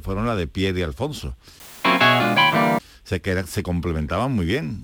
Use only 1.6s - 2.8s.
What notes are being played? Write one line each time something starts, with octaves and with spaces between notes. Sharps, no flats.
F#3 A#3 C4 C#4 E4 F4
B2 F#4 G#4 C#5 E5
B2 G#3 D4 F4
D#2 C#5 G5 B5 C6
D3 E3 F#3 G3 A#3